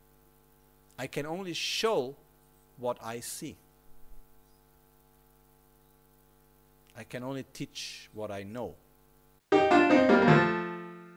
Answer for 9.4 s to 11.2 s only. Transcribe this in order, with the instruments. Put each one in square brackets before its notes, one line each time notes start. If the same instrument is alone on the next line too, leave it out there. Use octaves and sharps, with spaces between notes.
[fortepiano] D#4 G4
D4 F4
C4 D#4
G3 A#3
A#3
F3 A3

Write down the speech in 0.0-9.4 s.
I can only show what I see. I can only teach what I know,